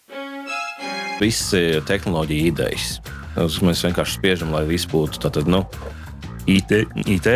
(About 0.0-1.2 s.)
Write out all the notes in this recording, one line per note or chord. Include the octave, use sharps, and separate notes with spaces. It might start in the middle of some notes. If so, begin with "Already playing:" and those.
C#4
F5 G#5 E6
F3 G3 C4 C#4 G#5 C7